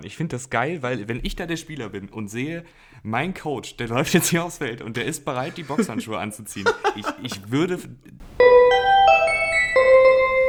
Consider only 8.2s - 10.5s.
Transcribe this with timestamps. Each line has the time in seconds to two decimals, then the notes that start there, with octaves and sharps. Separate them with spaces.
8.40 B4
8.71 G5
9.08 E5
9.27 C#7
9.52 B6
9.76 C5
10.05 C5